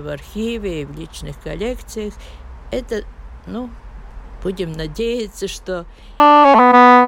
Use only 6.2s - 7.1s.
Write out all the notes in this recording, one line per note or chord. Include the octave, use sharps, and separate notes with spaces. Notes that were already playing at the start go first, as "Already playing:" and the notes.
Already playing: D4
C#4
A3
B3
B3